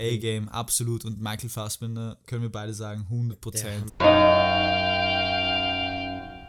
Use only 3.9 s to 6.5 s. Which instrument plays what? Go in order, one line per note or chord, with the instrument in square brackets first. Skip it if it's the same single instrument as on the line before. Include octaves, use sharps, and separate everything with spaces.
[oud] F#2 D#4 [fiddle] F5 G5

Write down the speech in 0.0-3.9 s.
A-Game, absolut. Und Michael Fassbender, können wir beide sagen, 100 Der Prozent.